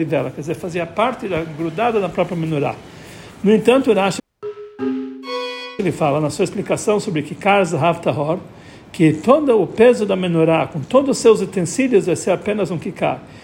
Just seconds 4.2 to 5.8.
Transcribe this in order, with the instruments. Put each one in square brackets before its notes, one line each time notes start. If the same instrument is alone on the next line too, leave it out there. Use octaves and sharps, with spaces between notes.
[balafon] G#4
C4 G4 G#4
[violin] B4 C#6